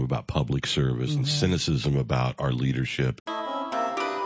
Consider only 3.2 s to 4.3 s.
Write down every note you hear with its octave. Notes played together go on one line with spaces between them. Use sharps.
A3 E4 D#5
C4 C#4
C3 A#3 E5
D4 G4 B4 D#6